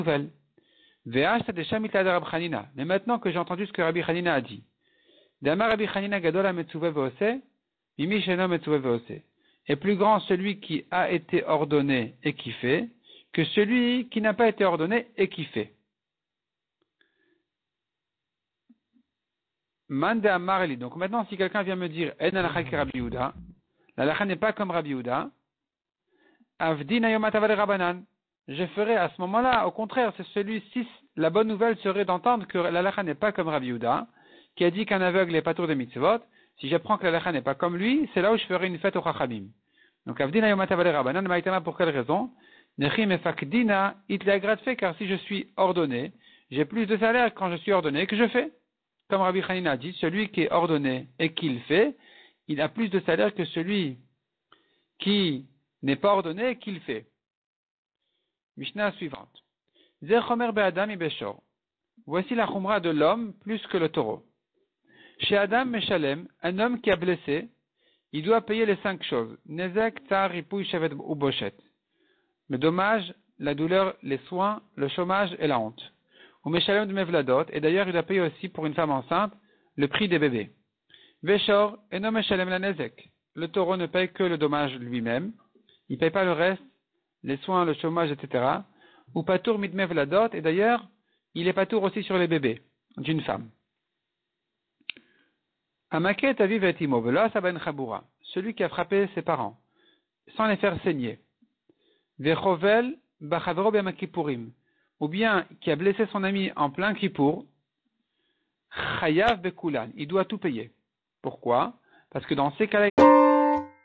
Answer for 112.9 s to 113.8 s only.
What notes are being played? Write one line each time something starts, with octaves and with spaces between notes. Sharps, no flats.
D4 C5 A5 A#5 C6